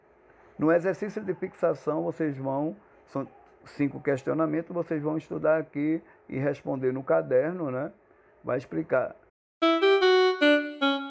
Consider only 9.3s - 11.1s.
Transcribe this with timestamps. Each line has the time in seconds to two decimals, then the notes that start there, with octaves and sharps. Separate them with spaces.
9.62 E4
9.82 G4
10.02 F#4
10.41 D4
10.82 C#4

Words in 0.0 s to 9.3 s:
No exercício de fixação, vocês vão, são cinco questionamentos, vocês vão estudar aqui e responder no caderno, né? Vai explicar,